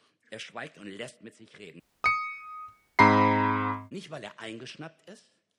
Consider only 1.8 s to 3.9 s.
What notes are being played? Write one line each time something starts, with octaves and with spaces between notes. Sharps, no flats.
D#6 C#7
G#2 C4 A#5 B5 C7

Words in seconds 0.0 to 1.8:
Er schweigt und lässt mit sich reden.